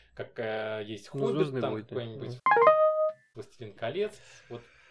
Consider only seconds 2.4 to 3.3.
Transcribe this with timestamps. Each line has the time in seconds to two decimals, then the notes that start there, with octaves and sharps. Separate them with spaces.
2.46 C6
2.51 G#5
2.56 A#4
2.62 C6
2.67 D#5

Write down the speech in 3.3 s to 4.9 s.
Властелин колец. Вот